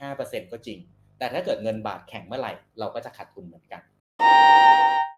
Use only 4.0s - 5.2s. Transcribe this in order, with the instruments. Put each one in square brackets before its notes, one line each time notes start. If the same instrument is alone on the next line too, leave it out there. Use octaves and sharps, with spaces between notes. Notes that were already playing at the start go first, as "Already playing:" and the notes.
[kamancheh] G5 A#5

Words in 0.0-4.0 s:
5%ก็จริง แต่ถ้าเกิดเงินบาทแข็งเมื่อไหร่เราก็จะขาดทุนเหมือนกัน